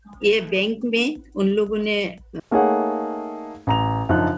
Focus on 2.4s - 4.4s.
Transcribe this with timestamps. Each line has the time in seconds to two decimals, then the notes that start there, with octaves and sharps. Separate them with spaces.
2.51 A3 A#3 D#4 G#4 C#5 F#5
3.67 A1 A#5 F7
4.09 F#2 C#3 F3 D4 D#4 F#6